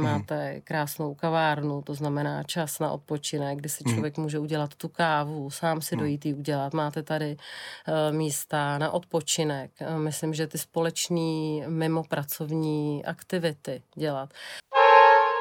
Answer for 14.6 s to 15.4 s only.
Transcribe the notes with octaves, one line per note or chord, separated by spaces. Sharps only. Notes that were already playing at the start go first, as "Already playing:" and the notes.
A4 A#4 C5 C#5 G#5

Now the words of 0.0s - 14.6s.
máte krásnou kavárnu, to znamená čas na odpočinek, kdy si člověk mm. může udělat tu kávu, sám si mm. dojít důležitý udělat. Máte tady uh, místa na odpočinek. Uh, myslím, že ty společný mimo pracovní aktivity dělat.